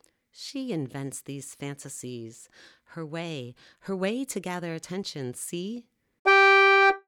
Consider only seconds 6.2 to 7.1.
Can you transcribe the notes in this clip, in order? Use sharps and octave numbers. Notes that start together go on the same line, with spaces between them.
G4 G5